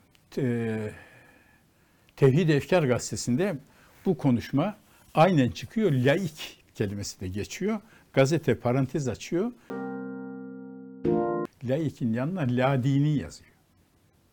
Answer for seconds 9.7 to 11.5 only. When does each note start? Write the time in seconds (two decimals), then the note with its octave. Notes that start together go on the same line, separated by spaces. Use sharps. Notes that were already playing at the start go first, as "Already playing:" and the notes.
Already playing: G3 C4 G4 A#4
11.04 E3 A3 D4 F4 A#4